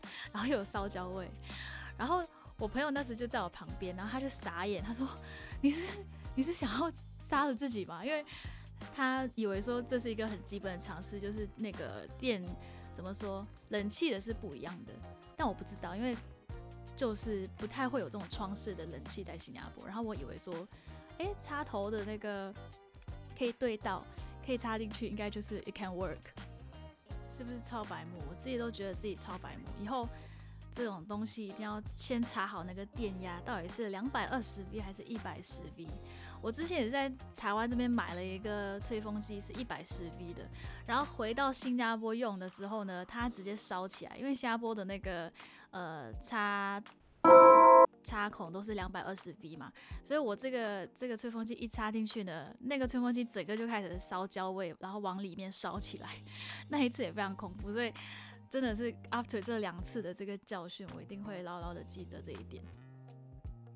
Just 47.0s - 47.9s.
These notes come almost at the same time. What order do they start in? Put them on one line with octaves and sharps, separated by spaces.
E4 C5 A#4